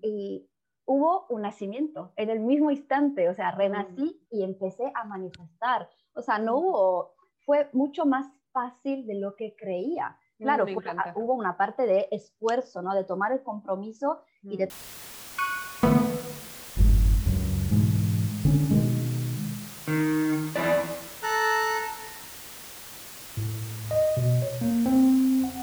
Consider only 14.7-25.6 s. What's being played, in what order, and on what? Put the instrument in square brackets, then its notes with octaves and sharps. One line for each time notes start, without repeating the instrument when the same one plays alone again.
[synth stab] C#6 F#6 D#7
[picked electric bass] D3 E3 A3 [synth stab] B3
[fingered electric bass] G1 F2 G#2
C#2 F#2
G#2 B2 E3 G#3
D3 C4 C#4
B2 D#3 G#3
[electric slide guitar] D#3
E2 E4 D5
[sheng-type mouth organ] A4 A5 A#5 F#6
[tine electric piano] A2
D#5
B2
C#5
A#3
C4
F#5